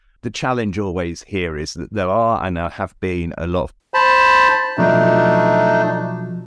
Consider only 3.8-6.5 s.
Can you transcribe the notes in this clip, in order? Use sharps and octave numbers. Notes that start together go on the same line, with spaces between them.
C5 A5 B5
B2 F3 F#3 A3 D4 D#4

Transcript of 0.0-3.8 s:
the challenge always here is that there are and there have been a lot of